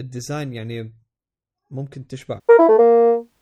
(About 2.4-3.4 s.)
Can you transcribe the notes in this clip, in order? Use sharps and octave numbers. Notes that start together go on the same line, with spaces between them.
A#4
E4
A3
A#3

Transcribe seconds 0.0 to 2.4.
design يعني ممكن تشبع